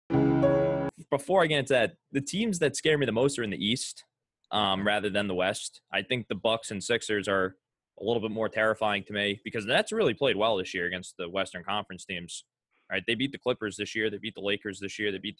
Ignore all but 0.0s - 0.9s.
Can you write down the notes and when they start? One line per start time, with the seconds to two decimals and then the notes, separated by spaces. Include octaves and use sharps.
0.10 C#2 C#3 E3
0.42 C#5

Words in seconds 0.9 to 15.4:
before I get into that, the teams that scare me the most are in the East, um, rather than the West. I think the Bucks and Sixers are a little bit more terrifying to me because that's really played well this year against the Western Conference teams. Right, they beat the Clippers this year, they beat the Lakers this year, they beat